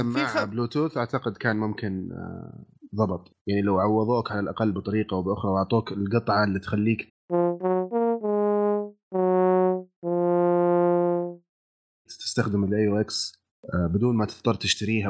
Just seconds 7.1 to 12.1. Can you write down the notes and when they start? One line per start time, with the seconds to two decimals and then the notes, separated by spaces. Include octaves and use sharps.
7.31 F3
7.61 F#3
7.92 A#3
8.23 G#3
9.14 F#3
10.05 F3